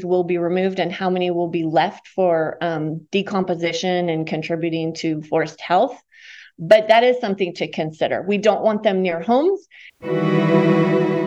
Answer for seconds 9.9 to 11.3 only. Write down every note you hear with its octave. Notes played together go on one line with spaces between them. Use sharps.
D#3 E3 G3 E4 F#4 B4